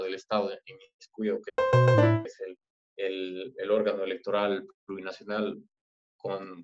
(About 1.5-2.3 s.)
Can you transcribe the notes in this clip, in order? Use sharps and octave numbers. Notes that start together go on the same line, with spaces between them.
C5
B2 C5
C5
A2 D4
E4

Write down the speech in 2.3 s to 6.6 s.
es el, el, órgano electoral plurinacional con,